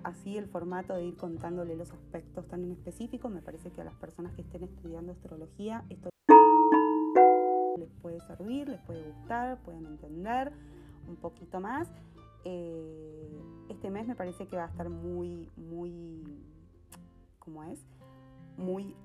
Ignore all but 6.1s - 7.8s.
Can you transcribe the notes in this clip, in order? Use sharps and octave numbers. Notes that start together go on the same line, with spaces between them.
D#4 E4 A4 A#5 B5
D#4 B5
F#4 B4 F#5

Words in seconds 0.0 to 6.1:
así el formato de ir contándole los aspectos tan en específico. Me parece que a las personas que estén estudiando astrología esto